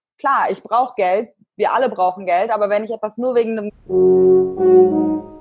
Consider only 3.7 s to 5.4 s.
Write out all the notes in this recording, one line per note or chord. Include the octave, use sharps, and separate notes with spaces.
F#2 C#3 F#3 F#4
G#2 F#3 F#4
D#4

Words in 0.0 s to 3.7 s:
Klar, ich brauche Geld, wir alle brauchen Geld, aber wenn ich etwas nur wegen dem